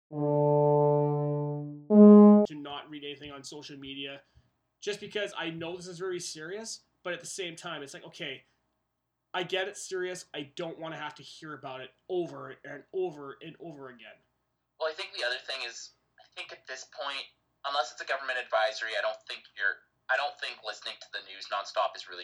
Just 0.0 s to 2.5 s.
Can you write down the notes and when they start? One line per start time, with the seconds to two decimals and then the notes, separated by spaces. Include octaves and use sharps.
0.13 D3
1.91 G#3